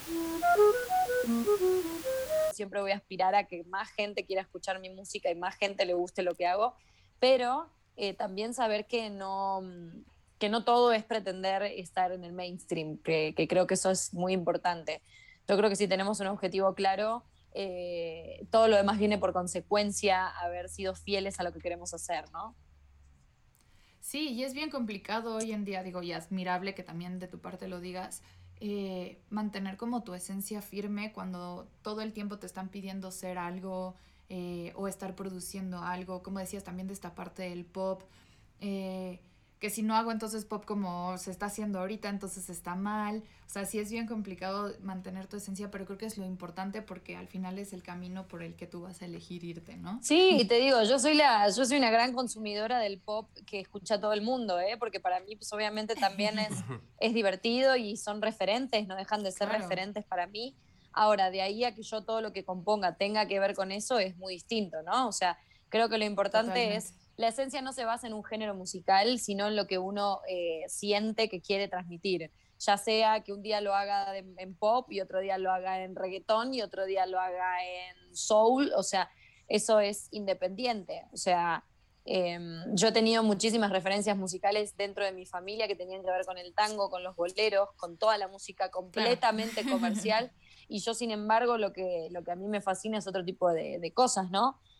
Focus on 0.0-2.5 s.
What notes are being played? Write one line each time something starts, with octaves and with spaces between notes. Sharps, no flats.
E4
F5
G#4
B4
F#5
B4
A#3
G#4
F#4
E4
C5
D#5